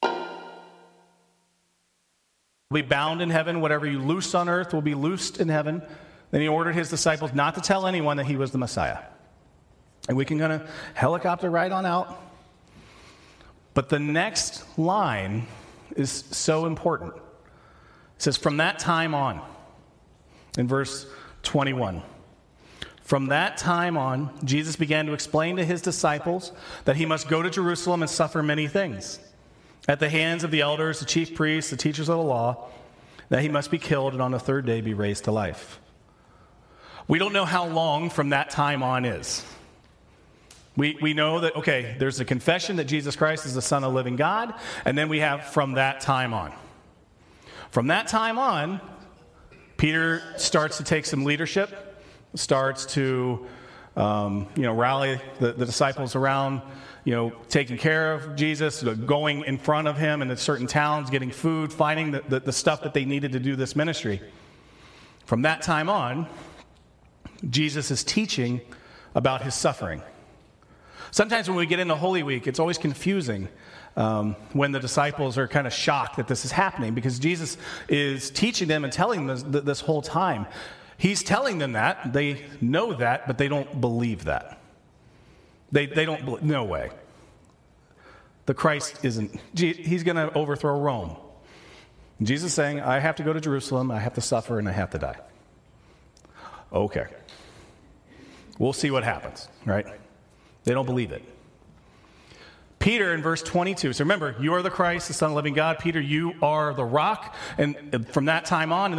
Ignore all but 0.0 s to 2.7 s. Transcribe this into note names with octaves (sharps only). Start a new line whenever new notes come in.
F3 A#4 A#5